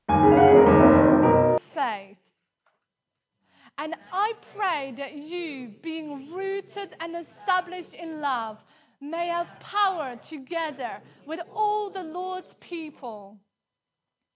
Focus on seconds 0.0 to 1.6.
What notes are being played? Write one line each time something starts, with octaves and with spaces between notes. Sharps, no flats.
D#2 G#5
C#3
F5
C#3 F#5
G#4
F1
A#4
D#2
F1
D#3
F1
B2 A#4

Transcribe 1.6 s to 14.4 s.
faith. And I pray that you, being rooted and established in love, may have power together with all the Lord's people